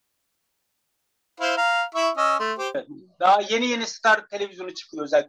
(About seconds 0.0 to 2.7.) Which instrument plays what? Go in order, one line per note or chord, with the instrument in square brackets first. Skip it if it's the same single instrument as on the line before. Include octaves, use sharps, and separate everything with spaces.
[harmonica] E4 C5 F5
F5 A#5
E4 E5 C#6
C#4 D#5 E6
A3 C6
G4 C5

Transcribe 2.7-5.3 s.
evet. Daha yeni yeni Star televizyonu çıkıyor. Özel